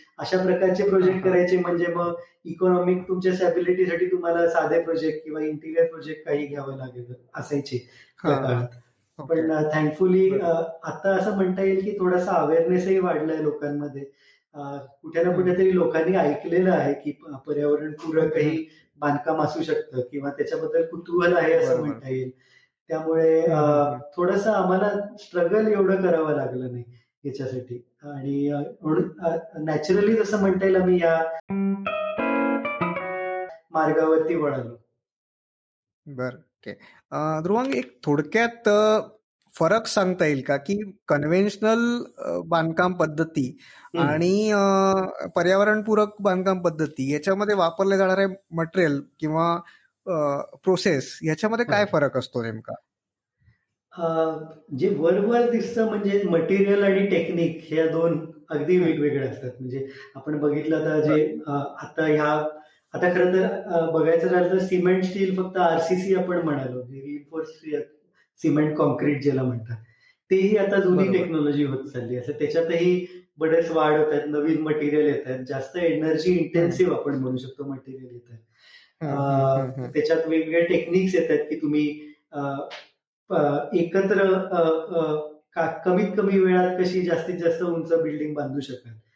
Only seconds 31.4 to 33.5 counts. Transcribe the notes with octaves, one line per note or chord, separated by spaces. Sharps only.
G3
D#5 E5
A#3 C#4 E4 B4 C5
D5
F3 E4 D#6
F#4 C#5